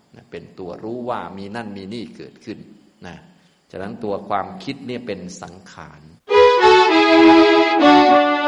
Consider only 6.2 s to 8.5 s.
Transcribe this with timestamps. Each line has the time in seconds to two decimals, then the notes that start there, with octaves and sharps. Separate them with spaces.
6.30 G#4 B4
6.60 F#4 A4
6.90 E4 G#4
7.80 D4 F#4
8.11 D4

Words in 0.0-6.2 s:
นะเป็นตัวรู้ว่ามีนั่นมีนี่เกิดขึ้นนะฉะนั้นตัวความคิดเนี่ยเป็นสังขาร